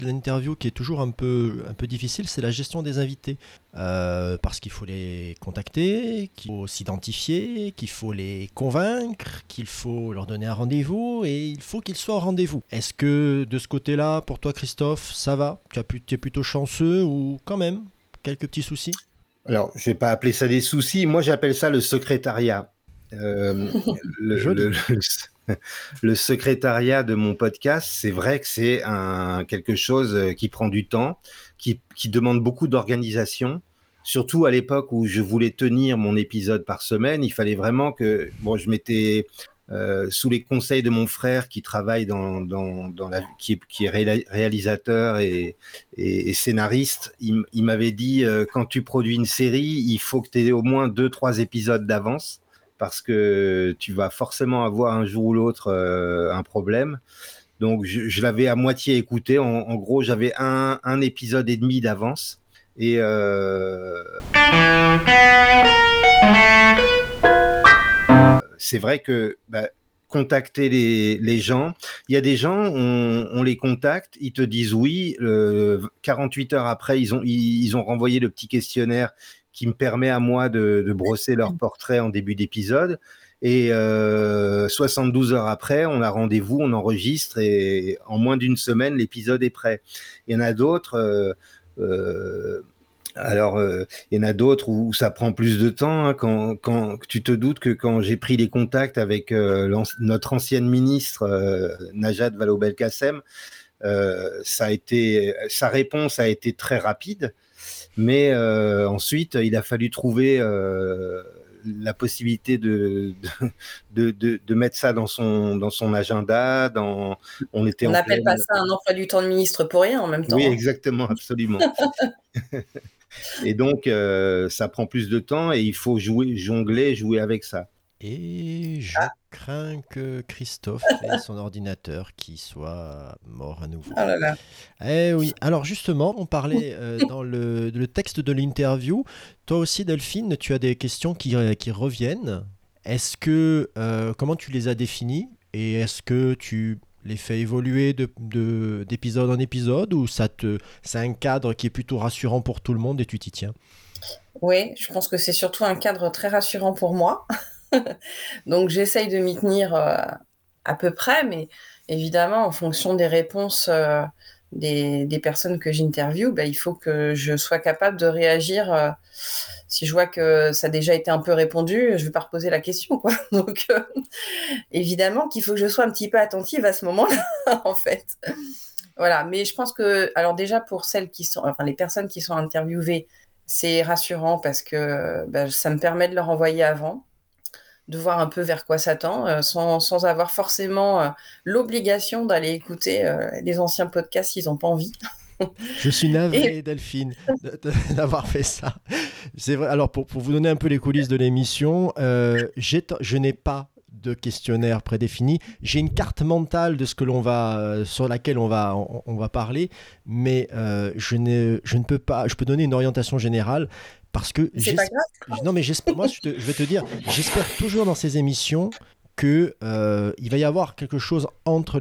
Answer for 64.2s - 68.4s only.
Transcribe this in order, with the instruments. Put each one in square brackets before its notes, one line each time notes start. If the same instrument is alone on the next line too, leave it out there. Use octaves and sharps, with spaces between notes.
[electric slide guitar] D4
E3
B3
A#4
F#5
G#3
A3
B4
[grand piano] F4 B4 G#6
D6 E6 G6 A#6 B6
G2 C3